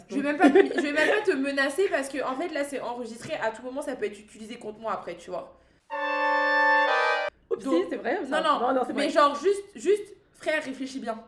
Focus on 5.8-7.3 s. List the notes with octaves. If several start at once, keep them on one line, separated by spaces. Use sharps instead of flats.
D4 C5 C#5 A5
A#4 B4 D5 D#5 G5 G#5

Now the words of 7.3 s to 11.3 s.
Oups, Donc- c'est vrai. Non, non, non, c'est mais vrai. genre, juste, juste, frère, réfléchis bien.